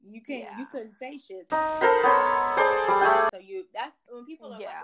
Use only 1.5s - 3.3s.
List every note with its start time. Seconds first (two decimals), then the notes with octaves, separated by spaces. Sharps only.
1.52 D#4
1.81 A4 A#4 C5 B5
2.03 B3 C#5 C6
2.57 G#4 A4 C5 D5
2.88 G3
3.01 A3 G#4 G5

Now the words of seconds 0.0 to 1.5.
You can't. Yeah. You couldn't say shit.